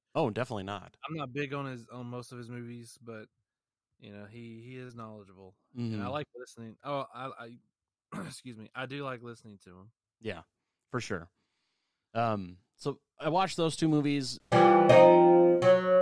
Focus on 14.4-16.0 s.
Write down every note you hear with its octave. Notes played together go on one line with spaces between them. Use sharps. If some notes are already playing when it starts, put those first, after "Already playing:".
E3 F3 G3
F3 C4 D#4
F#3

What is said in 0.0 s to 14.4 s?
Oh, definitely not. I'm not big on his on most of his movies, but you know he he is knowledgeable, Mhm. and I like listening. Oh, I, I excuse me, I do like listening to him. Yeah, for sure. Um, so I watched those two movies.